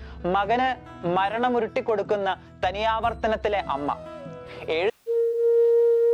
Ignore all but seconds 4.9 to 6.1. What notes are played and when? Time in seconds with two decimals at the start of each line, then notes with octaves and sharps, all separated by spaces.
5.07 A#4
5.36 A#4